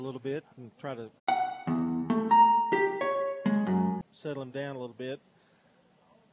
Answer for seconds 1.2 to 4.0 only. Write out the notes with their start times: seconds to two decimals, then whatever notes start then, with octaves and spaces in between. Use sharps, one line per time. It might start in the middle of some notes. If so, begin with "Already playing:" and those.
1.28 F#5
1.67 E2
2.10 A3
2.31 A#5
2.73 G4
3.01 C#5
3.46 G#3
3.67 F#2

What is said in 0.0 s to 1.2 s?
little bit and try to